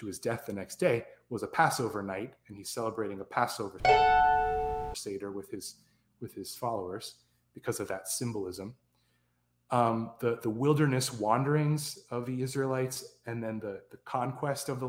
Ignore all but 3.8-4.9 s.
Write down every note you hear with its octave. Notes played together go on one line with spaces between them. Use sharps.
A4 F#5